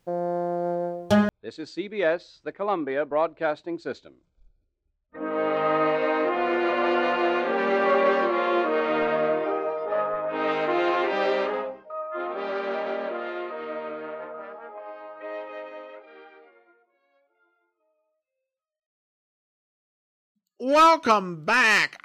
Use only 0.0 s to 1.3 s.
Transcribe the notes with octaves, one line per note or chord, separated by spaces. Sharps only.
F3
G#3